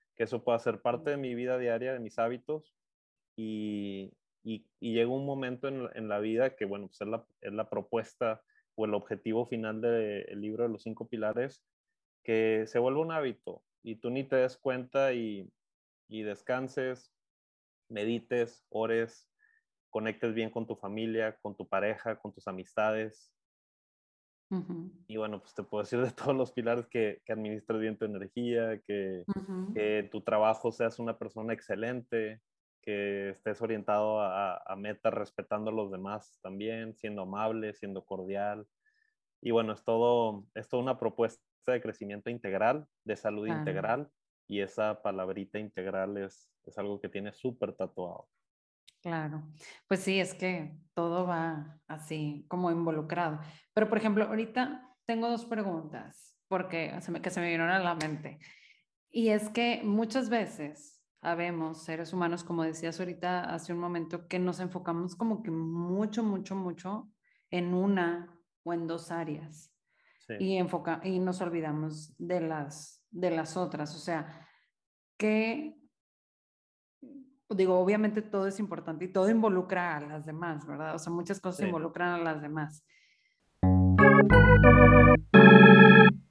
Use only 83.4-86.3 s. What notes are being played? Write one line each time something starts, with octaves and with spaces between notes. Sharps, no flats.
F#2
C#3 G#3 G4 G#4 C#5
A1 G#2 D#3 B4 F#6
B3 D5
C#3 F#3 G3 A3 A4 G#5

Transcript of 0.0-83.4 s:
que eso pueda ser parte de mi vida diaria, de mis hábitos. Y, y, llega un momento en, la vida que, bueno, pues es la, es la propuesta o el objetivo final del libro de los cinco pilares, que se vuelve un hábito y tú ni te des cuenta y, y descanses, medites, ores, conectes bien con tu familia, con tu pareja, con tus amistades. Y bueno, pues te puedo decir de todos los pilares que, que administres bien tu energía, que, que tu trabajo seas una persona excelente, que estés orientado a, a, metas, respetando a los demás también, siendo amable, siendo cordial. Y bueno, es todo, es toda una propuesta de crecimiento integral, de salud integral, y esa palabrita integral es, es algo que tiene súper tatuado. Claro, pues sí, es que todo va así como involucrado. Pero por ejemplo, ahorita tengo dos preguntas porque se me, que se me vinieron a la mente. Y es que muchas veces habemos seres humanos, como decías ahorita hace un momento, que nos enfocamos como que mucho, mucho, mucho en una o en dos áreas y, enfoca y nos olvidamos de las, de las otras. O sea, que, digo, obviamente todo es importante y todo involucra a las demás, ¿verdad? O sea, muchas cosas involucran a las demás.